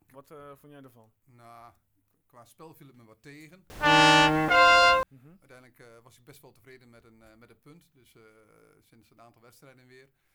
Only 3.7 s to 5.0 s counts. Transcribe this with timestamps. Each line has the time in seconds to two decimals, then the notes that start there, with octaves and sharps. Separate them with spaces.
3.83 D#3 D4
4.51 C5 F5